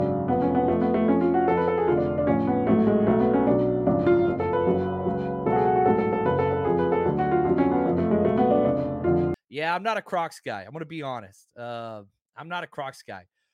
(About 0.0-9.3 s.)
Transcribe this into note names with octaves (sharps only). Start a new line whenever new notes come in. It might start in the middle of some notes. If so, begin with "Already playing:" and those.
Already playing: G#1 F#2 C#3 F#3 D4
F1 F2 F3 B3
C#4
B3
F2 F3 A3
B3
A3
F2 F3 C#4
F4
F#4
F2 F3 A4
B4
A4
G#4
F1 F2 D3 F4
D4
D4
A1 A2 F3 C#4
B3
A1 G#2 F#3 A3
G#3
B1 B2 F#3 A3
B3
C#4
B1 B2 F#3 D4
G#1 F#2 C#3 F3 D4
F4
F#1 F2 F3
A4
B4
F#1 F#2 C#3 F#3
C#2 C#3 F#3
C#2 B2 F#3 A4
F#4
G#4
F#4
F#4
A1 G#2 F#3 A4
A4
A4
F#1 F#2 C#3 B4
A4
A4
F2 F3 G#4
B4
A4
D2 D3 F#3
F#4
F4
F2 D3 F#3 F4
C#4
B3
F#1 F2 F3
A3
G#3
C#2 B2 F#3 A3
B3
D4
F1 F2 C#3 D4
F1 F2 D3 F3 F4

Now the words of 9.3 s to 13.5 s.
Yeah, I'm not a Crocs guy. I'm gonna be honest. Uh, I'm not a Crocs guy.